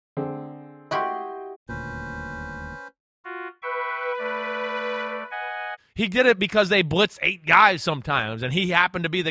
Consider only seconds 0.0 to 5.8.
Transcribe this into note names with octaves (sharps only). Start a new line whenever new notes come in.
D3 C4 G#4
E4 F#4 G4 D#5 G5 C6
D#1 D2 A#2 C#4 B4 C5
F4 F#4
B4 E5 G5 C#6
A3 D5
D#5 F#5 G#5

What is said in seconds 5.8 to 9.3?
He did it because they blitz eight guys sometimes, and he happened to be the